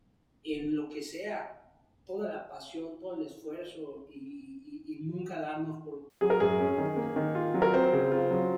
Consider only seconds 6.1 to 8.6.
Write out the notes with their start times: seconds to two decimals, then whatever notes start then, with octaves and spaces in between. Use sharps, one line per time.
6.21 F#3 G#4
6.30 A#4
6.40 F#2 G#4
6.59 C#4
6.78 D#3
6.97 A#3
7.16 D#3
7.35 F4
7.54 F#3
7.62 A#4
7.73 C4 C5
7.93 C#3
8.12 F4
8.31 F#3